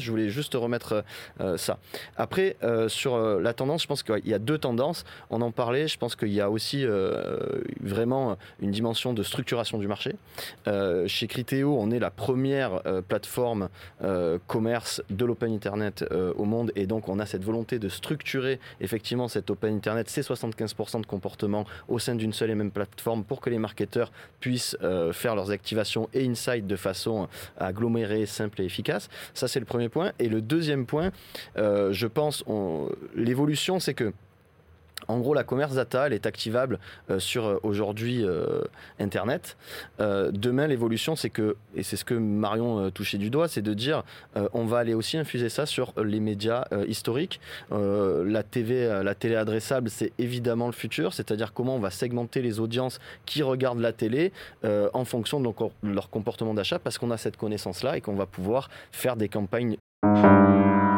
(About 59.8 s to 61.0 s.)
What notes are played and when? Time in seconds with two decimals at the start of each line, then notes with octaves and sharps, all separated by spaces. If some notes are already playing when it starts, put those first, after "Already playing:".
60.03 G#2
60.24 G2